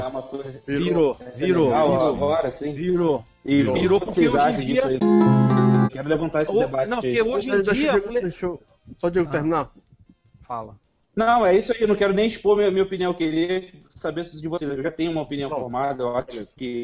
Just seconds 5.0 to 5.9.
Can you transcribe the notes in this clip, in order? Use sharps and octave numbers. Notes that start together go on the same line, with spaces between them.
G#3 F4
E4
C3
G#3 G4
F#4
G4